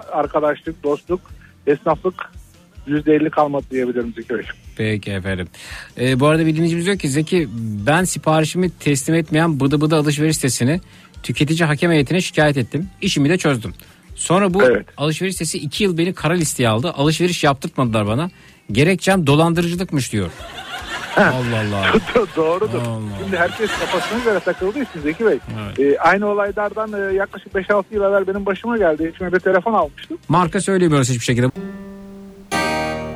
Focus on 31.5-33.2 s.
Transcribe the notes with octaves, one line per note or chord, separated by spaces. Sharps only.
G3
D#2 A#2 C#4 D#4 G4 D#5